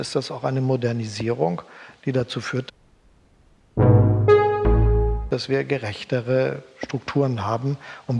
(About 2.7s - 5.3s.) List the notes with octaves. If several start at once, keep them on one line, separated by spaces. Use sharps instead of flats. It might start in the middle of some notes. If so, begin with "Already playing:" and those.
A1 G#2 B2
G#4
A1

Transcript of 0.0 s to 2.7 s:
ist das auch eine Modernisierung, die dazu führt,